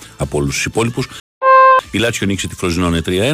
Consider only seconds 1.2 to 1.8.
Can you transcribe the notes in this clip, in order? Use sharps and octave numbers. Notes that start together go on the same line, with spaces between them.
C5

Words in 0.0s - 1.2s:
από όλους τους υπόλοιπους.